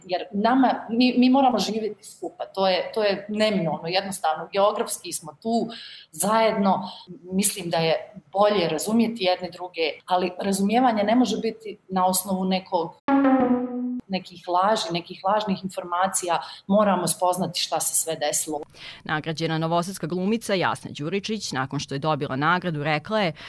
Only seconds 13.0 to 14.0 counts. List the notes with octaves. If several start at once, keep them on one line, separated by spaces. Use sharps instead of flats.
C#4
C4
B3